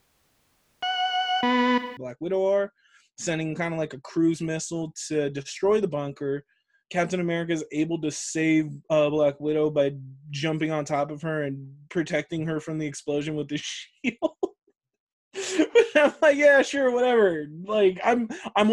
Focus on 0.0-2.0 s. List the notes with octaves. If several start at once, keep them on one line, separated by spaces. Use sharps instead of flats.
F#5
B3